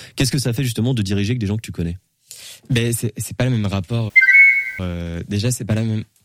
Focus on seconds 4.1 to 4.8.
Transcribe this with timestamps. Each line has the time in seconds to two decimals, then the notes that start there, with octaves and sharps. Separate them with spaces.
4.16 C7
4.21 G6
4.27 B6
4.33 C#7